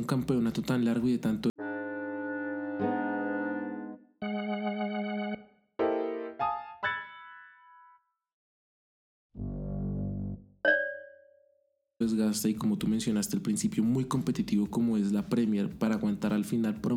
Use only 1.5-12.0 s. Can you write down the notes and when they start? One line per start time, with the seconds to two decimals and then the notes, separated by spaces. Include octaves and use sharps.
1.58 G#2 D4
2.79 G#3 B3 D#4
4.22 G#3 F#5
5.79 A#3 E4 G4 A4 C5 D#5
6.39 F5 G#5 A5 D#6
6.83 B5 E6 F#6 G#6 A6 C#7
9.37 G1
10.65 C#5 D5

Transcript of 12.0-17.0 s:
desgaste y como tú mencionaste al principio muy competitivo como es la Premier para aguantar al final, por lo